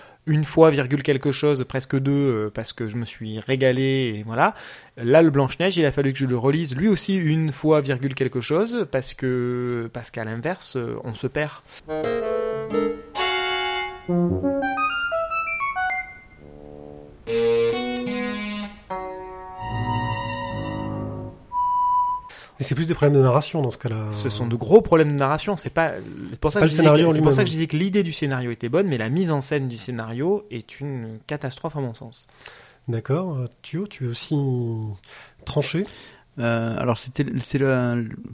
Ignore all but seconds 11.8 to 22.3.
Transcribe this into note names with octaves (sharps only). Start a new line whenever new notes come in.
D#3
A#3 G#4 C5 E5
A3 B4
C#3
G#3 D4 A4 A#4
F#4 F5 G#5
F3
F#2
C#4
G5
D#6
F6
E5
E6
D7
C#6
F#5
C7
D2
A#2 A#4
B3 F#4
G#3
F#3
A1 G#2 B2 A#5 B5
G#1 C#2
B5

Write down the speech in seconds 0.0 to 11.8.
une fois, virgule quelque chose, presque deux, euh, parce que je me suis régalé, et voilà. Là, le Blanche-Neige, il a fallu que je le relise lui aussi une fois, virgule quelque chose, parce que, parce qu'à l'inverse, euh, on se perd.